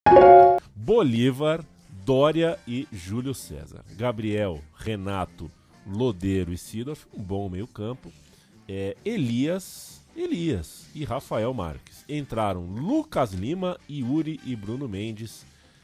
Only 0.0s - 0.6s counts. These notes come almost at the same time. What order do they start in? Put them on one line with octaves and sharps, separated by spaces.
G#5 F#4 C#5 F5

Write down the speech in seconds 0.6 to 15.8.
Bolívar, Dória e Júlio César. Gabriel, Renato, Lodeiro e Sidorf, um bom meio-campo. É, Elias, Elias e Rafael Marques. Entraram Lucas Lima, Yuri e Bruno Mendes,